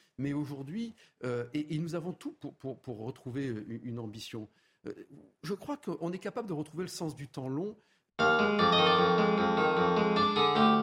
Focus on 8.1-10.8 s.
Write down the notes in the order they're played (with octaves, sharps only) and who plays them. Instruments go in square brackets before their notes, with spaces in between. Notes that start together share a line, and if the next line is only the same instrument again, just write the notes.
[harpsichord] D#2 F5
G#3
F2 D5
D#5
D#3
D5
F2
G#3
F2
D#3
F2
G#3
D4 D5
D3 G#4
D2 G4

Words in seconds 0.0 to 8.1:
Mais aujourd'hui, et, nous avons tout pour, retrouver une, ambition. je crois qu'on est capable de retrouver le sens du temps long